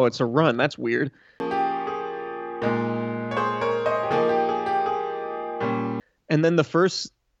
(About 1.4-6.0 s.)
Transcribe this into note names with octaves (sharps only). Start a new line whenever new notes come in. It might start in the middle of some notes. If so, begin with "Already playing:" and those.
Already playing: F3 A#3 C#4 G#4
G4
G#4
A#2 G#3 D#4
C#5
G#4 C5
A#4 C#5
C5 D#5
G4
F3 A#3 D#4 G#4
G4
G#4
G4
G#4
A#2 G3 C#4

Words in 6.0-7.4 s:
And then the first